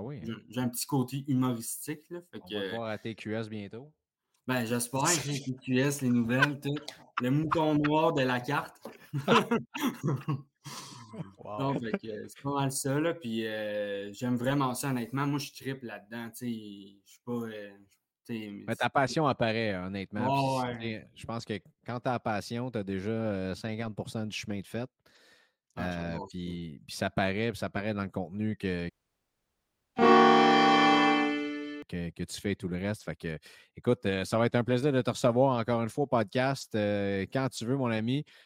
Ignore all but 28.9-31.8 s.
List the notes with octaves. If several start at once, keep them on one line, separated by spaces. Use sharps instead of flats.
E3 A#3 D4 F#4 A4 G5